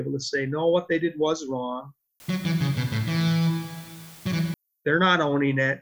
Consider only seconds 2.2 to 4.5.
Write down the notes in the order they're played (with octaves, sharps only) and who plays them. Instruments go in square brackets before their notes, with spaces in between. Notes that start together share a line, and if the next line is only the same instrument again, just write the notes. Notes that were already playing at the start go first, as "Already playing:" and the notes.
[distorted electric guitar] F#3
E3
C#3
B2
A2
E3
F#3
E3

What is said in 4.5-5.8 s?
They're not owning it.